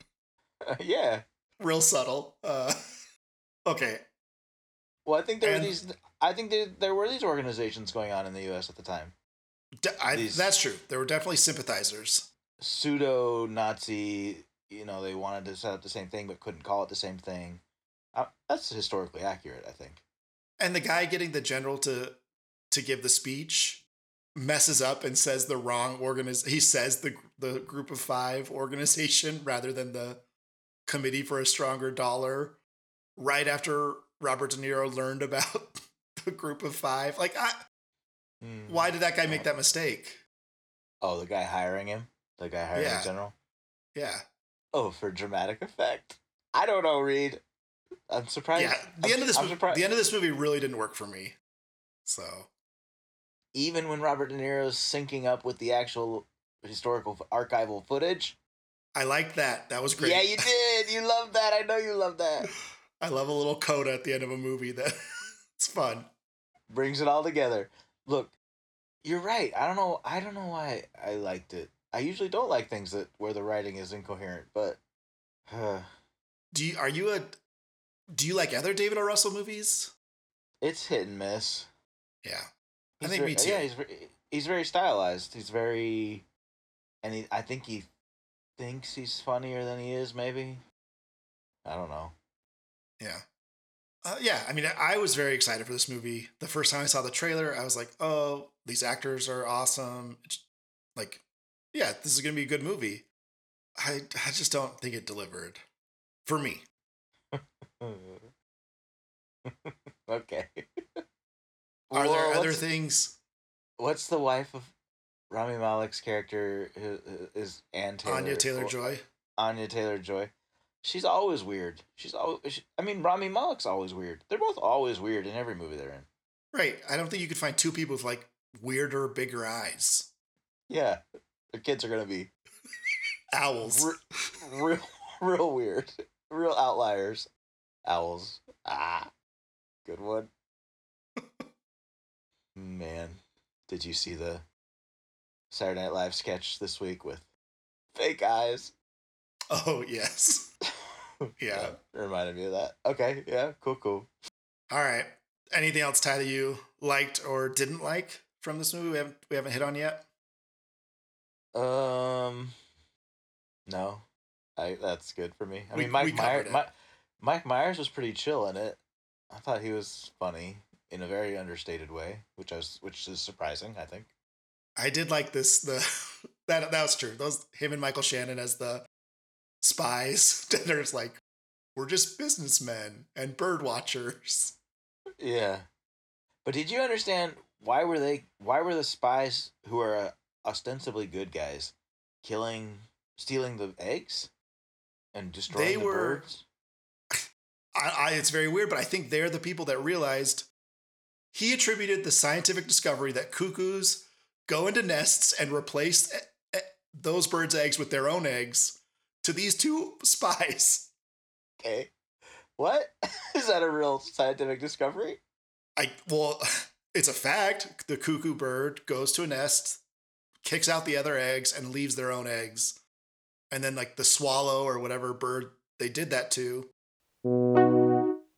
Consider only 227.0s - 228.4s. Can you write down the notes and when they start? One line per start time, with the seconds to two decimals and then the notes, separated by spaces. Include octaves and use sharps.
227.25 B2
227.55 D#4 F#4